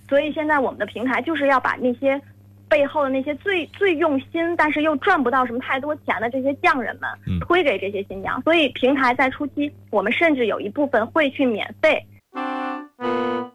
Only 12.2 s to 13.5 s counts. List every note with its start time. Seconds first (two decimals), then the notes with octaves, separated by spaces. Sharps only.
12.34 C4 D4 F#4
13.00 A#2 B3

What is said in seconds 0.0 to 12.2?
所以现在我们的平台就是要把那些背后的那些最最用心，但是又赚不到什么太多钱的这些匠人们推给这些新娘。所以平台在初期，我们甚至有一部分会去免费